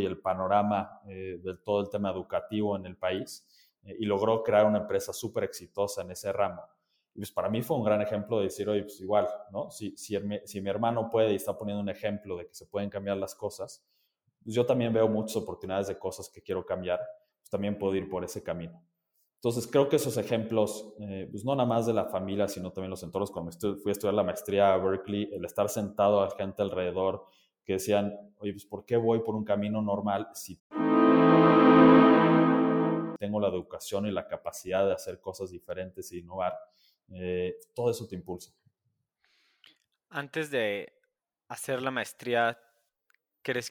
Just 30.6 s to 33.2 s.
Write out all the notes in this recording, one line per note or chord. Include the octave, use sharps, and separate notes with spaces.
E3 A3 C4 D#4 E4